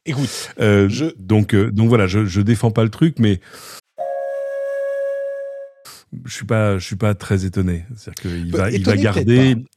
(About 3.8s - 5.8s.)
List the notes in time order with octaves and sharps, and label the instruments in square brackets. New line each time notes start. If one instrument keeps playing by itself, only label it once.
[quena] C#5 [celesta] D#5 F5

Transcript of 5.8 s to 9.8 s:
je suis pas je suis pas très étonné. C'est-à-dire qu'il va il va garder